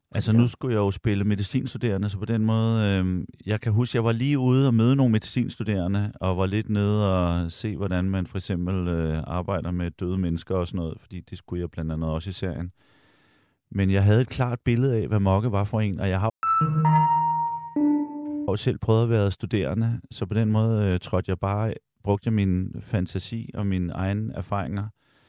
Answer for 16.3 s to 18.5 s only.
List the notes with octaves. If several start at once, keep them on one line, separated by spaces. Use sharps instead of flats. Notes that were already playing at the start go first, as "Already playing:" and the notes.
E6
D#3
A#5
D4